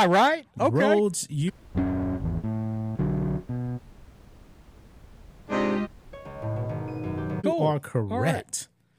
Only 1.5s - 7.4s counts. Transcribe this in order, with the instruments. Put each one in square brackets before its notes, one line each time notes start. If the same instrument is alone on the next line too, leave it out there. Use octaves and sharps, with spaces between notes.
[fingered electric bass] D#1 F#2 G#3 C#4
G#1 E2
A2
B1 D3 F#3
B2
[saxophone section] G#2 C3 D4 [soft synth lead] G#3 [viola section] F4 G4 D#5
[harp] C#5
C#2
A2
B2
G#1
D#7
F#2
G4
G#1